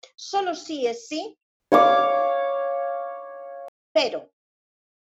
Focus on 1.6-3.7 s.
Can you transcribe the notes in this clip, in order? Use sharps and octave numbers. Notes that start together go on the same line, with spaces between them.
C#5 F5 D6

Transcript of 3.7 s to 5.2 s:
pero